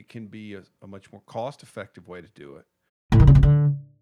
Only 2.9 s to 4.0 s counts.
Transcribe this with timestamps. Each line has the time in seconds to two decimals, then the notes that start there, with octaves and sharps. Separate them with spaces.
3.12 A2
3.20 D#3
3.27 C#3
3.35 B2
3.43 D3